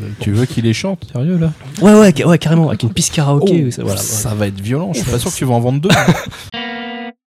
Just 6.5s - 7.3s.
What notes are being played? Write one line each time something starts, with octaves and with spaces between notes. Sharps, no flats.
A#3 B3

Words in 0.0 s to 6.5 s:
Tu veux qu'il les chante, sérieux là? Ouais, ouais, ouais, carrément, avec une piste karaoké. Oh, ça, voilà, ça ouais. va être violent. Je suis pas sûr que tu vas en vendre deux.